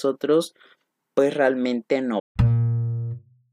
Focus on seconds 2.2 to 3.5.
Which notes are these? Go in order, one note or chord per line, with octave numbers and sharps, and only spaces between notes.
A#2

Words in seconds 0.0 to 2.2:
otros pues realmente no